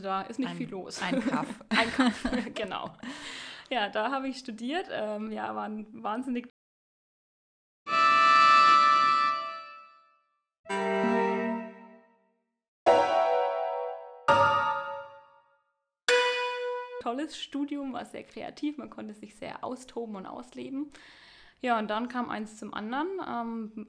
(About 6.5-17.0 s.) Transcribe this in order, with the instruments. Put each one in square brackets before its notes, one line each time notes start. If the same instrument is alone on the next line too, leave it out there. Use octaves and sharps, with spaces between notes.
[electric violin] D5 E5
[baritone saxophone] G3 [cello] A#4 E5
[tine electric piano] A#3
[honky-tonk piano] B4 C#5 E5 F#5 G5 A#5
C#5 A5 A#5 D6 D#6 F6
[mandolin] B4